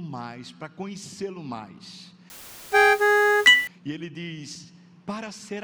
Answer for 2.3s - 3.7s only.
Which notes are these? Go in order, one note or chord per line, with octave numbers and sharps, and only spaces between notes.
G#4 G5
G#4
B6 F#7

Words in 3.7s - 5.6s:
E ele diz: para ser